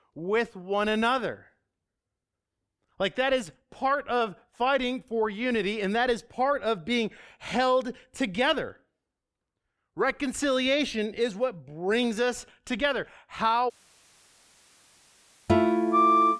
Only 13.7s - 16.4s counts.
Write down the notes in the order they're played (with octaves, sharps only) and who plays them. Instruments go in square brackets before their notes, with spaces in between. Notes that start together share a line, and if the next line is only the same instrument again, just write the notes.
[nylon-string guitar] A3 E4 F4
[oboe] D6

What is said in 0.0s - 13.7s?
with one another. Like that is part of fighting for unity, and that is part of being held together. Reconciliation is what brings us together. How